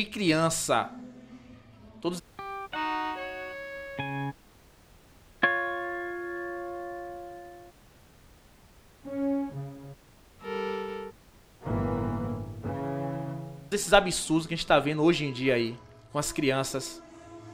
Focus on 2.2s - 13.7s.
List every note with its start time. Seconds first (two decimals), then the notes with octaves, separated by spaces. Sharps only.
2.39 G4
2.73 D#4 F#4 F#5
3.18 C#5
3.99 C#3 G#5
5.43 F4 C#5
9.07 C#4
9.55 C#3
10.42 G3 A4 A#4
11.65 G1 A2 E3 A#3
12.63 C#3 E3